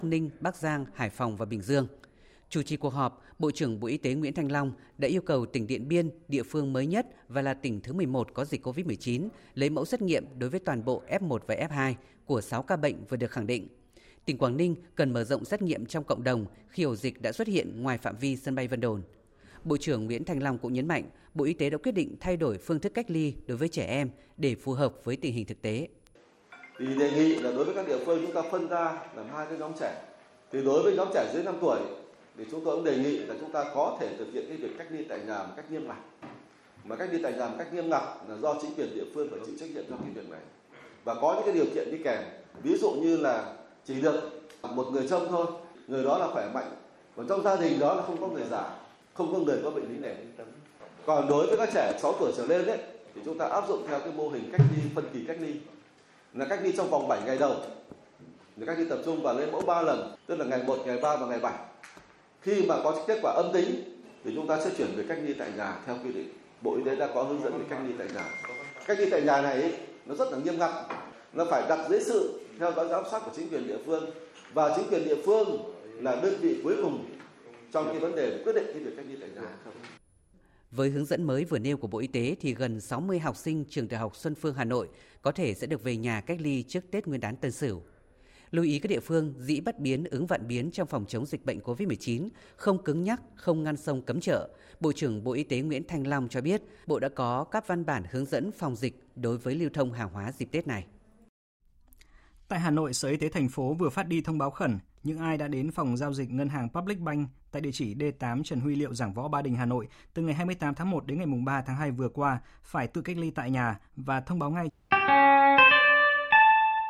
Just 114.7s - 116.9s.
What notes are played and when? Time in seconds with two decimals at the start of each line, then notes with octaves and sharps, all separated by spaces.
114.92 G4
115.08 C#4
115.58 C5
115.71 D5
116.32 A5